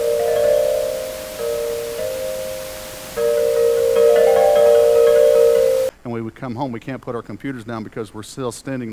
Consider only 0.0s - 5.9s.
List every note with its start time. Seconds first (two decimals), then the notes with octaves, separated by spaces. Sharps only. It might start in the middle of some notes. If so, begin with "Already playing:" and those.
Already playing: A#4 C5 D5 D#5
0.19 F5
0.28 D#5
0.36 D5
0.44 C5 D#5
1.39 A#4 D5
1.98 C5 D#5
3.17 A#4 D5
3.37 C5
3.56 A#4
3.77 C5
3.96 A#4 D5
4.09 F5
4.16 C5 D#5
4.27 G5
4.36 D5 F5
4.56 A#4 D5
4.66 A#4
4.75 C5
4.96 A#4
5.07 D5
5.16 C5
5.35 A#4
5.55 C5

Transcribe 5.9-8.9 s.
And when we come home, we can't put our computers down because we're still sending